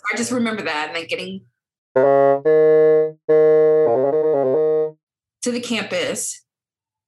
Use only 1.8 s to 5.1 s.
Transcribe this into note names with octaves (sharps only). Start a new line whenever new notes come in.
C3
C#3
D#3
D#3
A#2
C3
C#3
D#3
D#3
C#3
C3
D#3